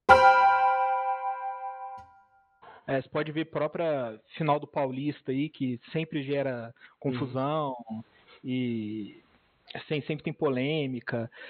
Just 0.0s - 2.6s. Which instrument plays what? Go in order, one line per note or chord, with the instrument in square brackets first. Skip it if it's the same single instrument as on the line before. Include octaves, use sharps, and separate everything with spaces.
[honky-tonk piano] C5 G5 B5 F6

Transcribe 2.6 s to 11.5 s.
É, você pode ver própria final do Paulista aí, que sempre gera confusão uhum. e sempre tem polêmica.